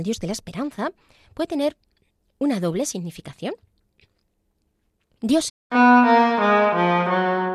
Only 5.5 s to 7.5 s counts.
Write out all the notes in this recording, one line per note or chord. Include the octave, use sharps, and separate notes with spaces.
B3
A#3
G#3
F3
F#3